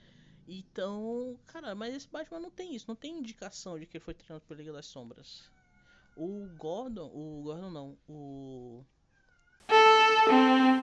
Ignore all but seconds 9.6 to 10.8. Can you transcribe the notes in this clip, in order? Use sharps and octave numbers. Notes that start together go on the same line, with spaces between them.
A4
C4